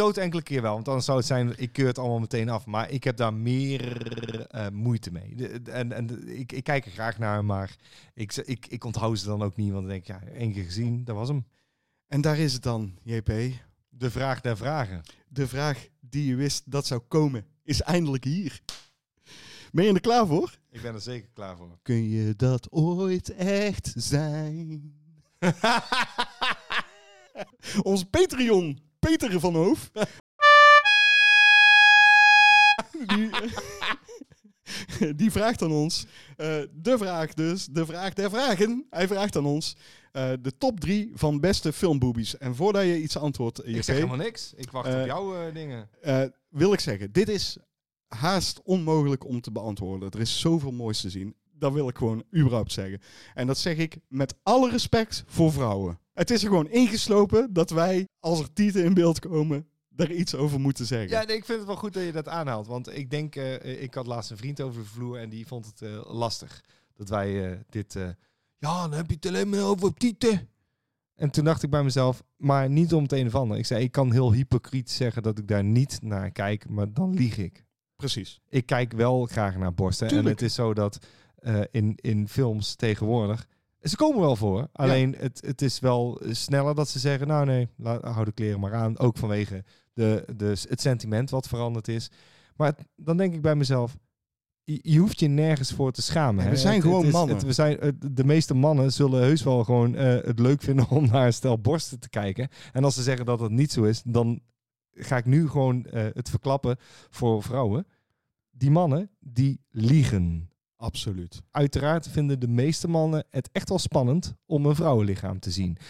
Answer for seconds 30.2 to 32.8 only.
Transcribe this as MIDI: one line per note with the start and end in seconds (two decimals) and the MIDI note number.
30.41 30.77 74
30.84 32.71 80